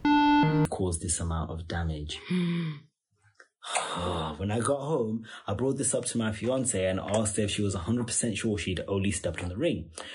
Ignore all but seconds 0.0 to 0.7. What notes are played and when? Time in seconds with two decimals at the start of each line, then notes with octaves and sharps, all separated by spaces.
0.05 D4
0.43 D#3